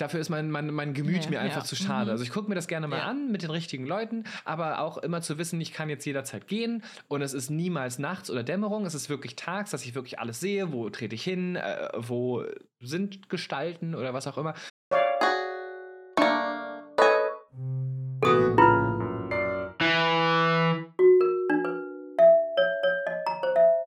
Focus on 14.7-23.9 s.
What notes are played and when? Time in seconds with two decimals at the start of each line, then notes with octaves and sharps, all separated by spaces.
14.91 C#5 D5 F5
15.21 F#4 G#4
16.17 A3 A#3 D4 C#6
16.98 A4 B4 C#5 D#5 G#5
17.52 C3
18.23 A#1 A2 E3 B3 F#4 A4 D#6
18.58 C#3 E4 F4 B4 F6
19.00 F#2
19.31 F#2 D5 C7
19.81 E3
20.99 F#4
21.21 A#4
21.50 D4
21.65 B4
22.19 E5
22.57 C#5
22.83 C#5
23.07 D#5
23.26 A#5
23.43 C5
23.56 E5